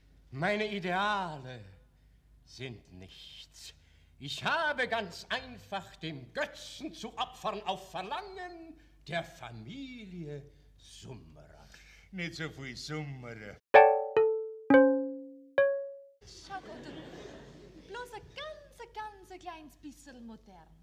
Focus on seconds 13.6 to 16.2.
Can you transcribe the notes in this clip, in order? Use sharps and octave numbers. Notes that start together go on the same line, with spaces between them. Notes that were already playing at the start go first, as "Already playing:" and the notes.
A4 C#5 D5 F#5 G5 A5
A4
C#4 C5
C#5